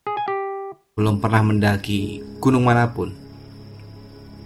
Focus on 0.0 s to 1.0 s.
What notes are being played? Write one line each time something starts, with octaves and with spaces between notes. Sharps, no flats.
G#4
G#5
G4